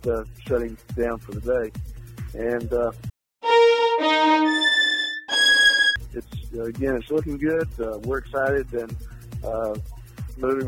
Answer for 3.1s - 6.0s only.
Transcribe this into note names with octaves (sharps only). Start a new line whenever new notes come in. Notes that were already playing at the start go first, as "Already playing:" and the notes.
A#4
D#4
A6
G#6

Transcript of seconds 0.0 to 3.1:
uh, shutting down for the day. And uh,